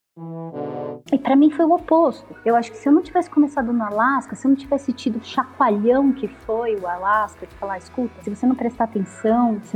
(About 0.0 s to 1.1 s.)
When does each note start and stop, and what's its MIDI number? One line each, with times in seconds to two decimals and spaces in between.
0.17 0.51 52
0.52 0.94 44
0.52 0.94 47
0.52 0.94 50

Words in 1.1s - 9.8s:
E para mim foi o oposto. Eu acho que se eu não tivesse começado no Alasca, se eu não tivesse tido o chacoalhão que foi o Alasca, de falar, escuta, se você não prestar atenção, você